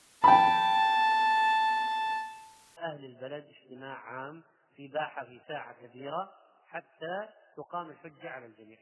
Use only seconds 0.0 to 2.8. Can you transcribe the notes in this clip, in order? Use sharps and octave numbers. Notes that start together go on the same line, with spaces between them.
G5 A5 B5